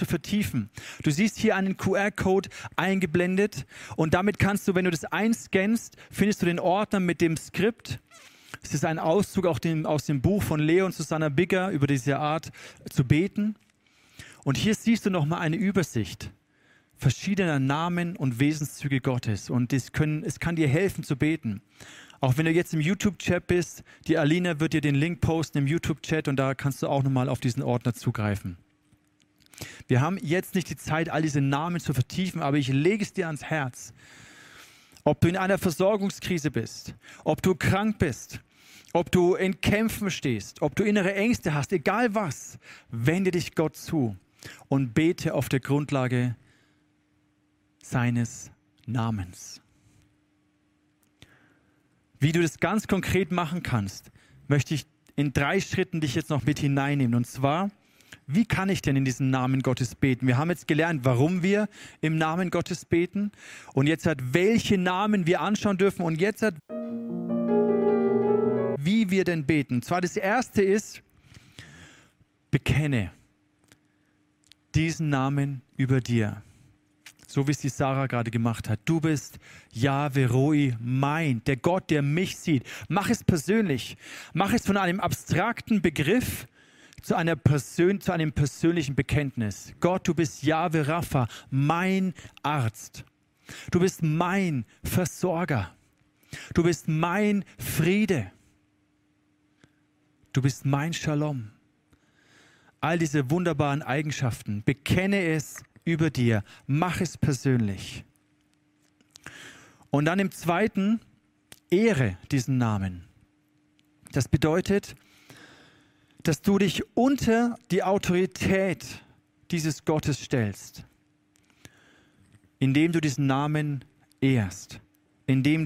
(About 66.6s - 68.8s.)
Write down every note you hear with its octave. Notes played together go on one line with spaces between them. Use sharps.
A#3 D#5
A#2
F3
A#2 D5
A#3 G#4
A#2 G4
G#4
A#3 G4
B2 G#4
G#4
G3 A4
B2
C#5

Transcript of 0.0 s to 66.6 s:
vertiefen. Du siehst hier einen QR-Code eingeblendet und damit kannst du, wenn du das einscannst, findest du den Ordner mit dem Skript. Es ist ein Auszug auch dem, aus dem Buch von Leo und Susanna Bigger über diese Art zu beten. Und hier siehst du nochmal eine Übersicht verschiedener Namen und Wesenszüge Gottes. Und es, können, es kann dir helfen zu beten. Auch wenn du jetzt im YouTube-Chat bist, die Alina wird dir den Link posten im YouTube-Chat und da kannst du auch nochmal auf diesen Ordner zugreifen. Wir haben jetzt nicht die Zeit, all diese Namen zu vertiefen, aber ich lege es dir ans Herz. Ob du in einer Versorgungskrise bist, ob du krank bist, ob du in Kämpfen stehst, ob du innere Ängste hast, egal was, wende dich Gott zu und bete auf der Grundlage seines Namens. Wie du das ganz konkret machen kannst, möchte ich in drei Schritten dich jetzt noch mit hineinnehmen. Und zwar, wie kann ich denn in diesem Namen Gottes beten? Wir haben jetzt gelernt, warum wir im Namen Gottes beten und jetzt hat, welche Namen wir anschauen dürfen und jetzt hat,